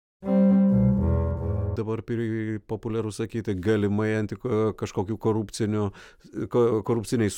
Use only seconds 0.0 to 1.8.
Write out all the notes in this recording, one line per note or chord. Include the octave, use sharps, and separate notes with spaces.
G3 C4
C2 B2
B1 E2
E2 G#2